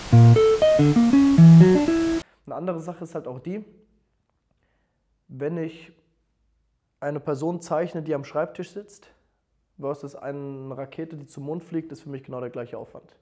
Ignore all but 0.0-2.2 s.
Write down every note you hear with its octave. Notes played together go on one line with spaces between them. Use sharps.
A#2
A4
D#5
D3
A#3
C#4
E3
F#3
D4
E4